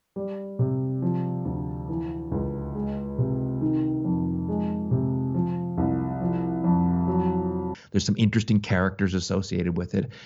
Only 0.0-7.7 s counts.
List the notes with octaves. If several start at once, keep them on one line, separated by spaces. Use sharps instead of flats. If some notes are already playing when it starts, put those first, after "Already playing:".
G3
C3
F3
D2
E3
C#2
G#3
C3
D#3
F2
G#3
C3
F3
C2
F3
F2
F#3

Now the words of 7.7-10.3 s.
there's some interesting characters associated with it